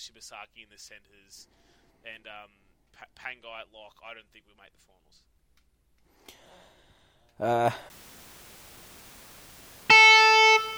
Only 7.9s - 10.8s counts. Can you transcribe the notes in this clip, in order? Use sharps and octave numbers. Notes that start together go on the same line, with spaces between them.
A4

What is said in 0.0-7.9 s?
Shibasaki in the centres, and um, pa- Pangai at lock, I don't think we'll make the finals. Uh,